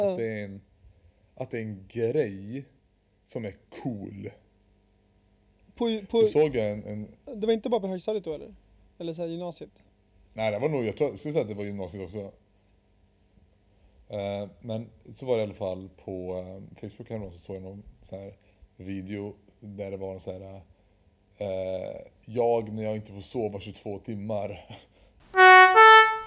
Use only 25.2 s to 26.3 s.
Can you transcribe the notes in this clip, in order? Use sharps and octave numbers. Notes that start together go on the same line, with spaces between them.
F#4
A4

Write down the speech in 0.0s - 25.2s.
Ja. Att, det är en, att det är en grej som är cool. På, på, Så såg jag en, en det var inte bara på högstadiet då eller? Eller så här gymnasiet? Nej, det var nog, jag tror, jag skulle säga att det var gymnasiet också. Eh, men så var det i alla fall på eh, Facebook häromdagen så såg jag någon så här video där det var en så här eh, Jag när jag inte får sova 22 timmar.